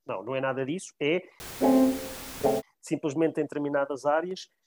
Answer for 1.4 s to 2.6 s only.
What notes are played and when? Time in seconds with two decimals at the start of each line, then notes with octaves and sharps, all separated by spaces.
1.61 F#3 A3 C4 C#4
2.44 C#3 A3 C4